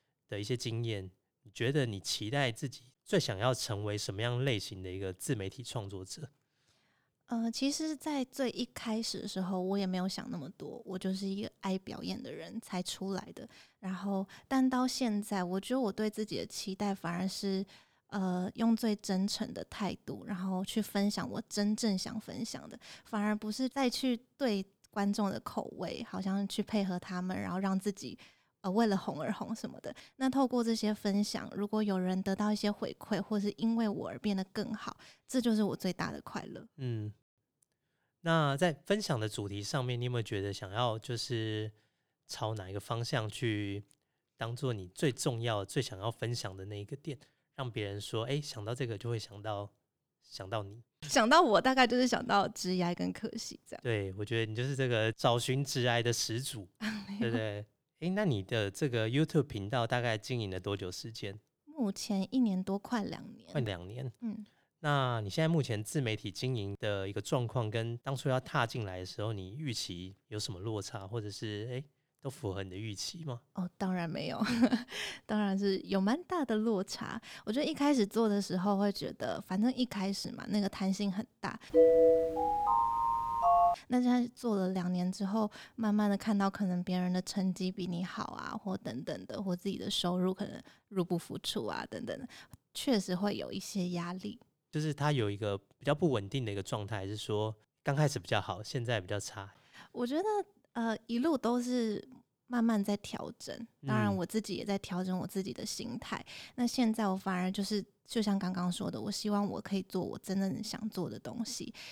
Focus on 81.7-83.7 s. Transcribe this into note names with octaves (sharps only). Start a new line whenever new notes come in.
D#4 B4 D5 E5
G5 G#5
A#5 C6 D#6
F5 A5 C#6 D#6